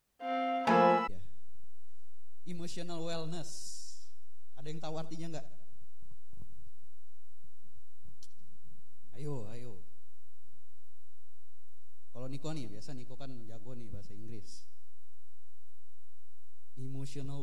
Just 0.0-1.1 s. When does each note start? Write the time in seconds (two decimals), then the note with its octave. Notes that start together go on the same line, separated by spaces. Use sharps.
0.22 C4 F5
0.67 F3 A3 A#3 G#5 B5 E6